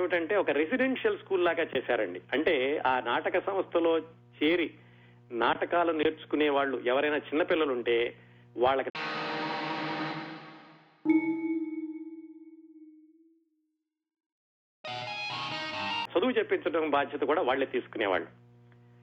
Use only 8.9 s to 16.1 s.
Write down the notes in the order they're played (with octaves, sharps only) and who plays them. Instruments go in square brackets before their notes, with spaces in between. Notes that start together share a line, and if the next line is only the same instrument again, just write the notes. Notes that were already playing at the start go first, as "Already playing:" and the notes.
[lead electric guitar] D2 D#3
[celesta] D#4 E4 C#7
[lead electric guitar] D#5 F#5
G#5
B2 D#3
D#4
G2
A#4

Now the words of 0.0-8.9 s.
ఏమిటంటే ఒక రెసిడెన్షియల్ స్కూల్ లాగా చేశారండి. అంటే ఆ నాటక సంస్థలో చేరి నాటకాలు నేర్చుకునే వాళ్ళు ఎవరైనా చిన్నపిల్లలు ఉంటే వాళ్ళకి